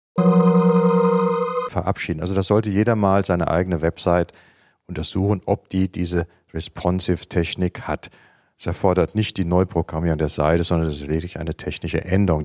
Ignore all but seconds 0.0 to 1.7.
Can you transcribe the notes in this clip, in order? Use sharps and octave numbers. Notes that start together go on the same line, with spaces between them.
F3 F#3 A#4 B4 C6 D#6